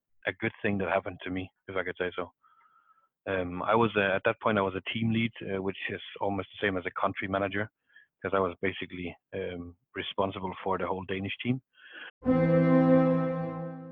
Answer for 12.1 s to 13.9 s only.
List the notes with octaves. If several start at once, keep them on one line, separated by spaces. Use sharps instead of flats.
E3 C4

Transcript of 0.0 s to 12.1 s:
a good thing that happened to me, if I could say so. Um, I was uh, at that point I was a team lead, uh, which is almost the same as a country manager, because I was basically um, responsible for the whole Danish team.